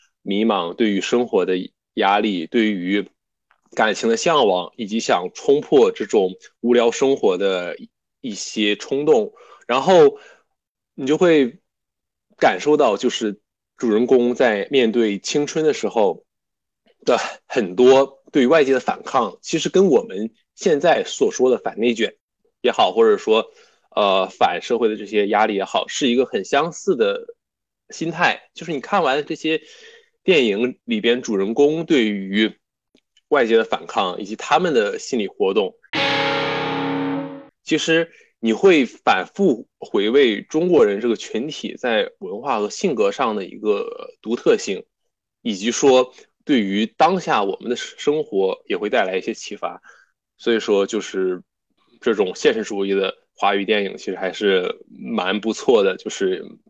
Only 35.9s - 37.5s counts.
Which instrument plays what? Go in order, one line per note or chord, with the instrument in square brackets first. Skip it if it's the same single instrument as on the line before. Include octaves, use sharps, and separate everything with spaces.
[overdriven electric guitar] D#3 C#4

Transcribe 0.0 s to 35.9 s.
迷茫，对于生活的压力，对于感情的向往，以及想冲破这种无聊生活的一些冲动。然后你就会感受到，就是主人公在面对青春的时候的很多对外界的反抗，其实跟我们现在所说的反内卷也好，或者说。呃，反社会的这些压力也好，是一个很相似的心态。就是你看完这些电影里边主人公对于外界的反抗以及他们的心理活动，